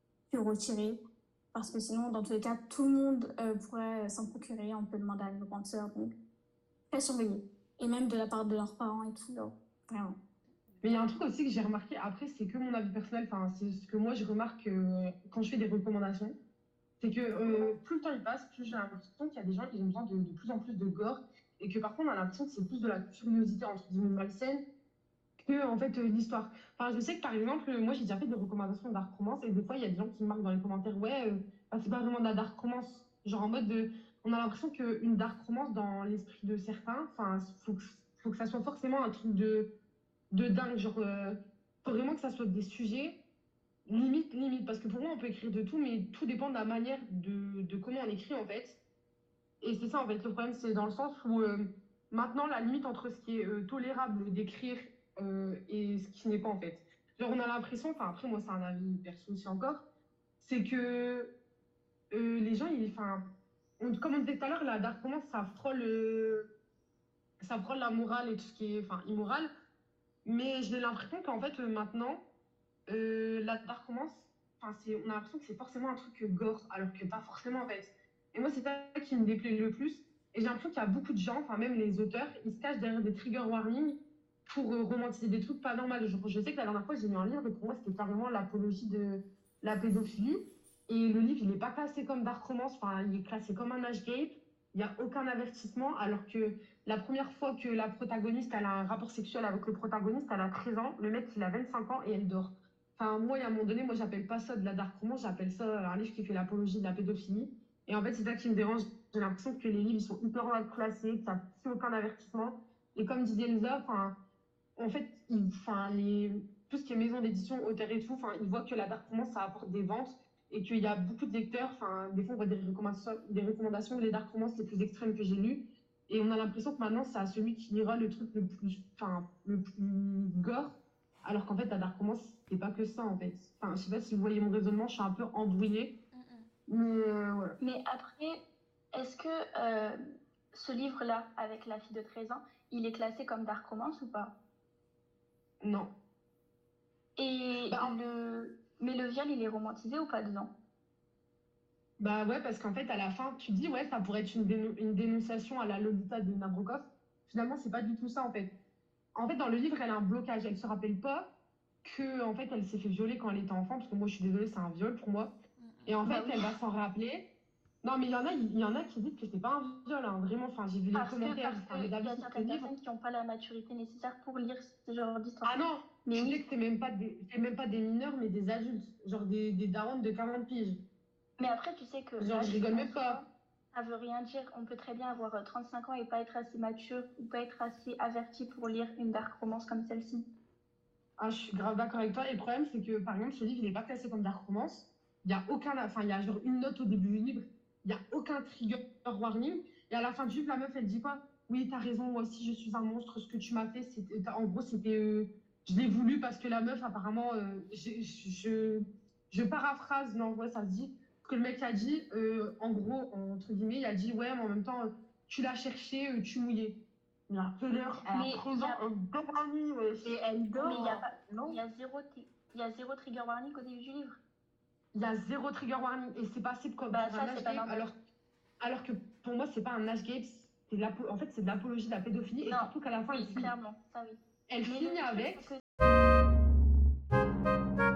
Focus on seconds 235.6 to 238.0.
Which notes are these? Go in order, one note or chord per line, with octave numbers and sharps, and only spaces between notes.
C#2 C3 F3 A#3 C5 D#5
C3 G3 C#4 G#4 C5
C5 D#5
A#4 C#5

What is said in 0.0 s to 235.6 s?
que retiré. Parce que sinon, dans tous les cas, tout le monde euh, pourrait s'en procurer. On peut demander à une grande sœur. Donc, très surveillé. Et même de la part de leurs parents et tout. vraiment. Mais il y a un truc aussi que j'ai remarqué, après, c'est que mon avis personnel, c'est ce que moi je remarque euh, quand je fais des recommandations. C'est que euh, plus le temps il passe, plus j'ai l'impression qu'il y a des gens qui ont besoin de, plus en plus de gore et que par contre on a l'impression que c'est plus de la curiosité entre guillemets malsaine que en fait euh, l'histoire. Enfin, je sais que par exemple, moi j'ai déjà fait des recommandations de dark romance et des fois il y a des gens qui me marquent dans les commentaires, ouais, euh, c'est pas vraiment de la dark romance, genre en mode de, on a l'impression qu'une dark romance dans l'esprit de certains, enfin, faut que, faut que ça soit forcément un truc de, de dingue, genre, euh, faut vraiment que ça soit des sujets limite, limite, parce que pour moi on peut écrire de tout, mais tout dépend de la manière de, de comment on écrit en fait. Et c'est ça en fait le problème, c'est dans le sens où euh, maintenant la limite entre ce qui est euh, tolérable d'écrire euh, et ce qui n'est pas en fait. Genre on a l'impression, enfin après moi c'est un avis perso aussi encore, c'est que euh, les gens, enfin, comme on disait tout à l'heure, la dark romance ça frôle, euh, ça frôle la morale et tout ce qui est immoral, mais j'ai l'impression qu'en fait maintenant la dark romance, on a l'impression que c'est forcément un truc gore, alors que pas forcément en fait. Et moi c'est ça qui me déplaît le plus. Et j'ai l'impression qu'il y a beaucoup de gens, enfin même les auteurs, ils se cachent derrière des trigger warnings pour euh, romantiser des trucs pas normaux. Je, je sais que la dernière fois, j'ai lu un livre et pour moi, c'était carrément l'apologie de la pédophilie. Et le livre, il n'est pas classé comme dark romance, enfin, il est classé comme un age gape. Il n'y a aucun avertissement, alors que la première fois que la protagoniste a un rapport sexuel avec le protagoniste, elle a 13 ans, le mec, il a 25 ans et elle dort. Enfin, moi, a un moment donné, moi, j'appelle pas ça de la dark romance, j'appelle ça un livre qui fait l'apologie de la pédophilie. Et en fait, c'est ça qui me dérange. J'ai l'impression que les livres, ils sont hyper mal classés, qu'il n'y a plus aucun avertissement. Et comme disait Elsa, enfin, en fait, ils- les, tout ce qui est maison d'édition, auteur et tout, ils voient que la dark romance, ça apporte des ventes et qu'il y a beaucoup de lecteurs, des fois, on voit des recommandations, des recommandations les dark romances les plus extrêmes que j'ai lues. Et on a l'impression que maintenant, c'est à celui qui lira le truc le plus, le plus gore. Alors qu'en fait, la dark romance, c'est pas que ça, en fait. Enfin, je sais pas si vous voyez mon raisonnement, je suis un peu embrouillée. Mm, mm. Mais euh. Mais après, est-ce que euh, ce livre-là, avec la fille de 13 ans, il est classé comme dark romance ou pas? Non. Et Bah, le... Mais le viol, il est romantisé ou pas dedans? Bah ouais, parce qu'en fait, à la fin, tu dis, ouais, ça pourrait être une, déno- une dénonciation à la Lolita de Nabokov. Finalement, c'est pas du tout ça, en fait. En fait, dans le livre, elle a un blocage. Elle se rappelle pas que, en fait, elle s'est fait violer quand elle était enfant, parce que moi, je suis désolée, c'est un viol pour moi. Mm. Et en fait, Bah oui. elle va s'en rappeler. Non, mais il y en a, il y en a qui disent que c'est pas un viol, hein, vraiment. Enfin, j'ai vu les Parce que, commentaires, parce que les il y a certaines personnes qui n'ont pas la maturité nécessaire pour lire ce genre d'histoire. Ah non, mais je oui. sais que c'est même pas des, c'est même pas des mineurs, mais des adultes, genre des, des darons de 40 piges. Mais après, tu sais que Genre, je rigole même pas. ça veut rien dire. On peut très bien avoir euh, 35 ans et pas être assez mature ou pas être assez averti pour lire une dark romance comme celle-ci. Ah, je suis grave d'accord avec toi. Et le problème, c'est que, par exemple, ce livre, il n'est pas classé comme dark romance. Il y a aucun, enfin, il y a genre une note au début du livre. Il n'y a aucun trigger warning. Et à la fin du livre, la meuf, elle dit quoi? Oui, t'as raison, moi aussi, je suis un monstre. Ce que tu m'as fait, c'était, en gros, c'était, euh, je l'ai voulu parce que la meuf, apparemment, euh, je, je, je, paraphrase, non, ouais, ça se dit. Ce que le mec a dit, euh, en gros, entre guillemets, il a dit, ouais, mais en même temps, tu l'as cherché, euh, tu mouillais. Il a quelle heure Elle Mais a 13 ans, elle dort la nuit, ouais. Et elle dort. Mais y a zéro, il y a zéro trigger warning au début du livre. Il y a zéro trigger warning et c'est passé comme Bah, un age alors, alors que pour moi, c'est pas un âge l'apo- en fait, c'est de l'apologie de la pédophilie et surtout qu'à la fin, Oui, elle finit, clairement, ça oui. elle Mais finit avec,